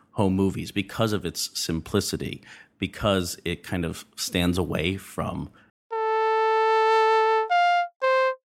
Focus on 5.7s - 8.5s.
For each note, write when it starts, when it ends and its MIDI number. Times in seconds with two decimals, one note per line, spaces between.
5.93 7.45 69
7.50 7.83 77
8.02 8.30 72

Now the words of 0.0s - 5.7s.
home movies because of its simplicity, because it kind of stands away from